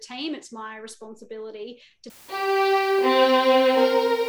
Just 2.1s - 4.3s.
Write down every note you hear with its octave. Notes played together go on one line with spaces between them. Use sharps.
G4
C4
A#4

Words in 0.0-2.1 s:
team it's my responsibility to